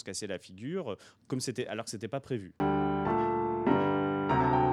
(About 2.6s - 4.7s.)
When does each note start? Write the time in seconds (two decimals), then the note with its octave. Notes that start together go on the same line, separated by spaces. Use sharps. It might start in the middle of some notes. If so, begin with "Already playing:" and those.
Already playing: D2 D3 G3 G5
3.05 A#2 A3 A5
3.67 G2 D3 G3 A#5
4.29 D2 C3 F#3 A#5
4.40 A5
4.53 G5